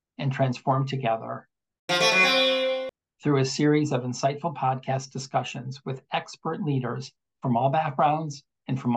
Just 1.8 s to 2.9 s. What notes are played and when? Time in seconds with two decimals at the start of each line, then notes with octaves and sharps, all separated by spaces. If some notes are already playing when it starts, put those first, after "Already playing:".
1.89 F3
2.00 A3
2.12 F#3
2.23 C4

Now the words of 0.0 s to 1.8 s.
and transform together